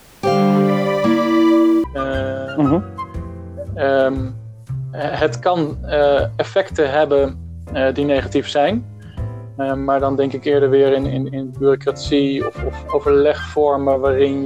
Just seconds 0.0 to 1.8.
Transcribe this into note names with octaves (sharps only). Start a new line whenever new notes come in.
D3 G3 G4 C5 F5
D5 B5 D6
A#3 E4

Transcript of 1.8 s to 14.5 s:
eh, Mhm. Ehm, het kan eh, effecten hebben eh, die negatief zijn. Eh, maar dan denk ik eerder weer in, in, in bureaucratie of, of overlegvormen waarin